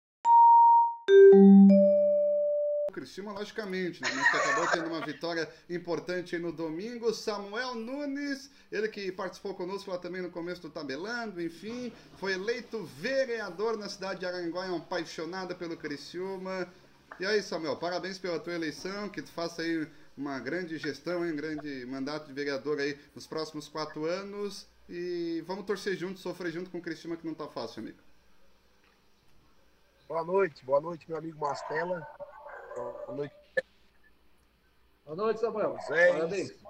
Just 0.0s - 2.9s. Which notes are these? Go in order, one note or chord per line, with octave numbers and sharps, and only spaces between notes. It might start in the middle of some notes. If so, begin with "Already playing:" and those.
A#5
G4
G3
D5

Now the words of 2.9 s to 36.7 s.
Criciúma, logicamente, né? Mas que acabou tendo uma vitória importante aí no domingo. Samuel Nunes, ele que participou conosco lá também no começo do Tabelando, enfim. Foi eleito vereador na cidade de Aranguá, é um apaixonado pelo Criciúma. E aí, Samuel, parabéns pela tua eleição, que tu faça aí uma grande gestão, um grande mandato de vereador aí nos próximos quatro anos. E vamos torcer junto, sofrer junto com o Cristina, que não está fácil, amigo. Boa noite, boa noite, meu amigo Mastela. Boa noite. Boa noite, Samuel. Parabéns.